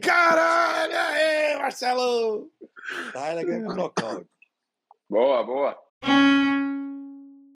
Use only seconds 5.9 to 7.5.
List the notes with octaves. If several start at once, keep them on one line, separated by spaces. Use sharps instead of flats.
C#4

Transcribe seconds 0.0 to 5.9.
Caralho, aí, Marcelo! Tayla ganha por nocaute. Boa, boa.